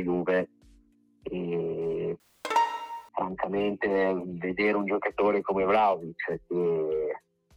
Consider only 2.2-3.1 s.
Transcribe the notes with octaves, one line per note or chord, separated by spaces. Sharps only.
C5
A4
A#5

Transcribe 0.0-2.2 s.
Juve e